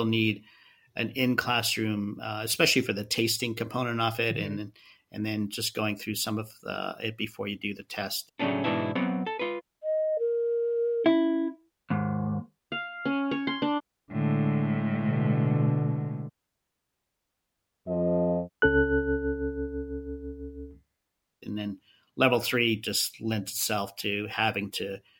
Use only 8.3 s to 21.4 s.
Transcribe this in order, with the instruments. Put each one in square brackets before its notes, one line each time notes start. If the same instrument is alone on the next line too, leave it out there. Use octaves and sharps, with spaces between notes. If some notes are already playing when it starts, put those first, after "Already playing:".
[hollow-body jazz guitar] A2 C#3 F#3 A3 C#4 D4
G#2 B2 E3 D4 E4
F#3 B3 C4 F#5
A4
F4 B4
[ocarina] D#5
A#4
[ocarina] C#4 [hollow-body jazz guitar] E4
[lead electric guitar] D#2 G#2
[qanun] F5
C#4
C#5
C6
D4
[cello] A2 G#3 [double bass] D3
[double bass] B2 D3
[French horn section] F2 F3 D#5
[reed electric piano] C#2 C#4 A4 F#6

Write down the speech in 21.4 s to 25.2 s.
and then level three just lends itself to having to